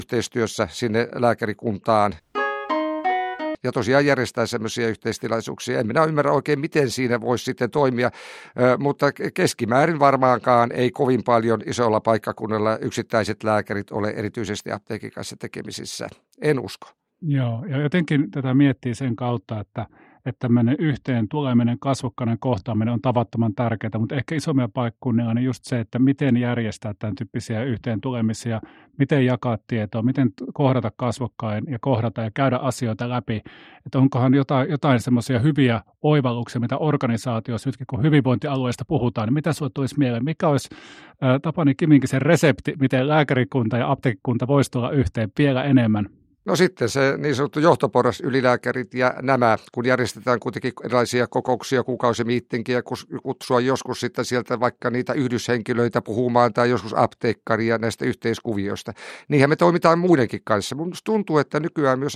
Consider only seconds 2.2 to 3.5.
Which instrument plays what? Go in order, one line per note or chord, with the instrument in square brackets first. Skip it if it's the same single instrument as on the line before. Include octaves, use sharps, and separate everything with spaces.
[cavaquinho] G#4 C#5
D#4 C6
F#4 B4
D#4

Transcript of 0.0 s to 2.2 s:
yhteistyössä sinne lääkärikuntaan